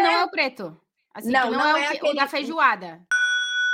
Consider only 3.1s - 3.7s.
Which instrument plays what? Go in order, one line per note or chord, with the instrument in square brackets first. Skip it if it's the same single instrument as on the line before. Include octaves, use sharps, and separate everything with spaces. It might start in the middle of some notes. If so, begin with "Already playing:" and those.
[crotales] F#6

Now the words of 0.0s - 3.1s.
não é o preto. Assim, não, não, não, é, é o, que, aquele... o da feijoada.